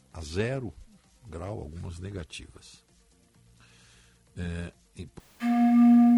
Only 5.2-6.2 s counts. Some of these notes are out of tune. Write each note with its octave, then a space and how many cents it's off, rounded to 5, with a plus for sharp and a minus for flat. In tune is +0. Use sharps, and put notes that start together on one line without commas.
A#3 +35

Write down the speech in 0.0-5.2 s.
a zero grau, algumas negativas. É,